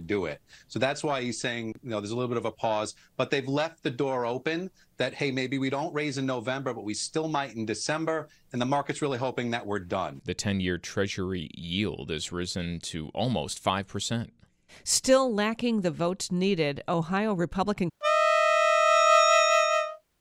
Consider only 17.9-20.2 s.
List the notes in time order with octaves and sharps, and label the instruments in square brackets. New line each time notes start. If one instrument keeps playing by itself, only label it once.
[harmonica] D#5 E5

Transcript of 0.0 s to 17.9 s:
do it. So that's why he's saying, you know, there's a little bit of a pause, but they've left the door open that, hey, maybe we don't raise in November, but we still might in December. And the market's really hoping that we're done. The 10 year Treasury yield has risen to almost 5%. Still lacking the votes needed, Ohio Republican